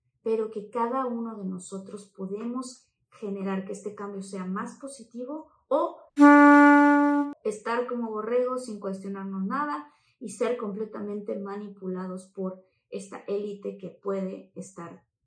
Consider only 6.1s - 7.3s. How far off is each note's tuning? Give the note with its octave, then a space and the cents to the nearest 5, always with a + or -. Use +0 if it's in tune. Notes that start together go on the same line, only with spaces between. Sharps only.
D4 -25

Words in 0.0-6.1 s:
pero que cada uno de nosotros podemos generar que este cambio sea más positivo o